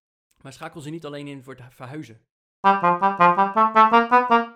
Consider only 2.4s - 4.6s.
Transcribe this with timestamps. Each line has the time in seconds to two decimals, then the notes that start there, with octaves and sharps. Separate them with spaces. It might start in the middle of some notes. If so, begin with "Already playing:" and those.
2.65 G3
2.83 F3
3.02 G3
3.20 F3
3.38 G3
3.56 A3
3.75 A3
3.93 A#3
4.12 B3
4.31 A#3